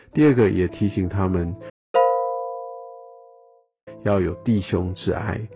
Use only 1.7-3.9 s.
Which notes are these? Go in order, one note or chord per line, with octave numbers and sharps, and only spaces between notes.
A#4 C5 F5 B5